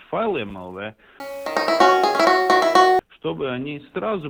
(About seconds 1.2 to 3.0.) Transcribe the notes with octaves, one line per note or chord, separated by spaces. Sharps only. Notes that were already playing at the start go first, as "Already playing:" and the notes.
Already playing: C#4
D#3
D#4
E4
C#4 F#4
G#4
C#4 E4
F#4
D#3 F#4
E4
F#4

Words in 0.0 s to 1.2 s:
файле MLV,